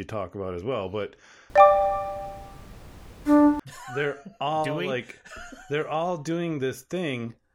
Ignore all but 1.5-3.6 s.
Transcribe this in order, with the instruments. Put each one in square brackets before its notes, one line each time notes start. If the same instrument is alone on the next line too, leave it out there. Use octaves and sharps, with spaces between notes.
[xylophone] D5 G5 D6
[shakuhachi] D4